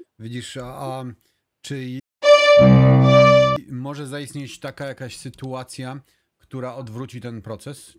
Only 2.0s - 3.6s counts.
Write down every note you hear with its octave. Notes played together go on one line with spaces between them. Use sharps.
D5
C2
D5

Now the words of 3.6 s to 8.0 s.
może zaistnieć taka jakaś sytuacja, która odwróci ten proces?